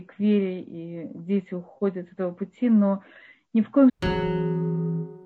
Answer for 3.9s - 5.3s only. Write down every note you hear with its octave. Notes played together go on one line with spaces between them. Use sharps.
E3 F#3 C4 G#4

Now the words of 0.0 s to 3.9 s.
к вере, и дети уходят с этого пути, но ни в коем